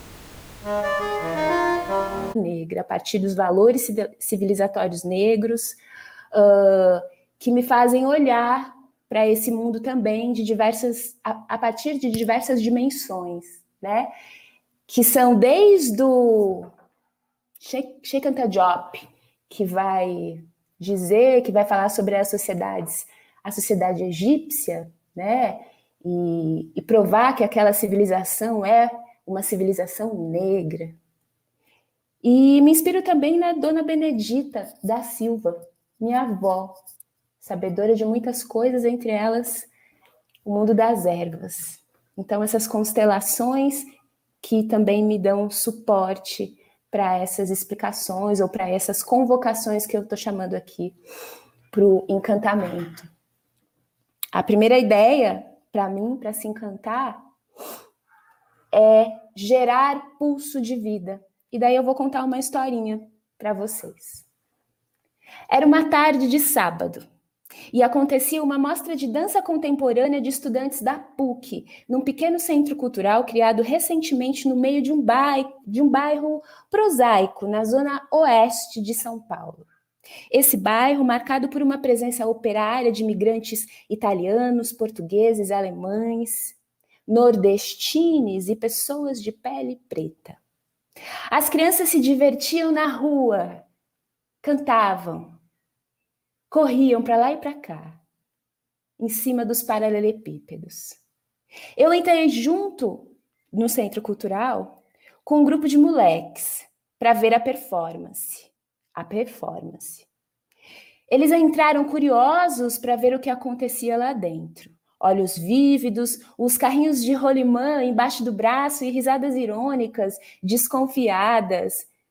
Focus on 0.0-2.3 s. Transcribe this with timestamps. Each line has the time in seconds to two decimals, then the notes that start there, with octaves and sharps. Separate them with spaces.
0.64 G#3
0.83 D5
1.00 G#4
1.20 E3
1.35 D#4
1.49 F4
1.88 G3
2.08 D#2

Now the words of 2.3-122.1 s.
negra, a partir dos valores civilizatórios negros, uh, que me fazem olhar para esse mundo também de diversas, a, a, partir de diversas dimensões, né? Que são desde o Sheikh Anta Diop, que vai dizer, que vai falar sobre as sociedades, a sociedade egípcia, né? E, e provar que aquela civilização é uma civilização negra. E me inspiro também na Dona Benedita da Silva, minha avó, sabedora de muitas coisas, entre elas o mundo das ervas. Então, essas constelações que também me dão suporte para essas explicações ou para essas convocações que eu estou chamando aqui para o encantamento. A primeira ideia para mim, para se encantar, é gerar pulso de vida. E daí eu vou contar uma historinha para vocês. Era uma tarde de sábado e acontecia uma mostra de dança contemporânea de estudantes da PUC, num pequeno centro cultural criado recentemente no meio de um bairro, de um bairro prosaico, na zona oeste de São Paulo. Esse bairro, marcado por uma presença operária de imigrantes italianos, portugueses, alemães, nordestines e pessoas de pele preta. As crianças se divertiam na rua, cantavam, corriam para lá e para cá, em cima dos paralelepípedos. Eu entrei junto no centro cultural com um grupo de moleques para ver a performance a performance. Eles entraram curiosos para ver o que acontecia lá dentro. Olhos vívidos, os carrinhos de rolimã embaixo do braço e risadas irônicas, desconfiadas,